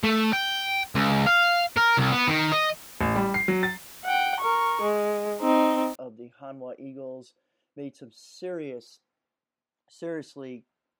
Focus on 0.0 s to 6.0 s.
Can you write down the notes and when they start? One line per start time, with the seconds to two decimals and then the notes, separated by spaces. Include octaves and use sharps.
0.04 A3
0.33 G5
0.95 C#2
1.26 F5
1.77 A#4
1.98 C2
2.12 B3
2.28 D#3
2.52 D#5
3.01 A1
3.16 G3
3.34 C7
3.48 F#3
3.63 A6
4.04 F#5 G5
4.40 A#4 C#6
4.82 G#3
5.41 C4 D#4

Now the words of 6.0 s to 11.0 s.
of the Hanwha Eagles made some serious, seriously